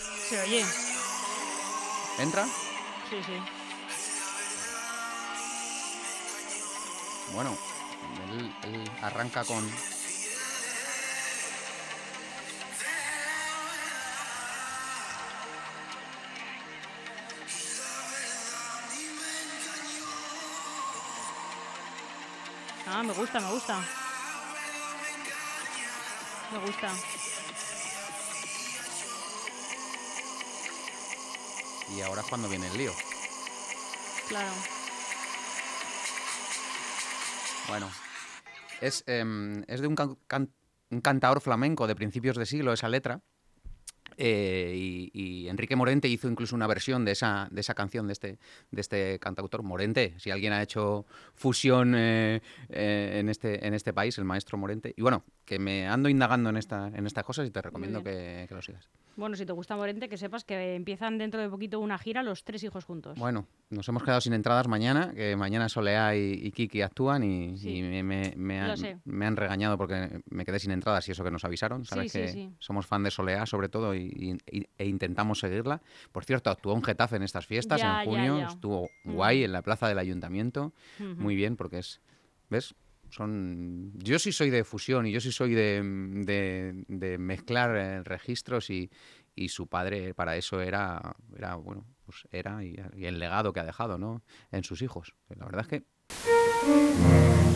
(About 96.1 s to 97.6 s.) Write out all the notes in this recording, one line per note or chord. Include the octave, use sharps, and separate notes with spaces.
A#4
C#4 D4
F2 A#2 D#3